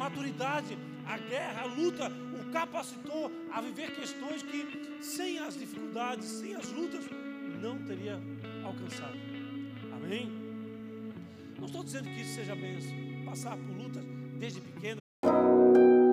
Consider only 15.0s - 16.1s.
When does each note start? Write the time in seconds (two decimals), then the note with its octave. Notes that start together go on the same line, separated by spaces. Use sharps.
15.23 F#2 B2 D#4 E4
15.75 G5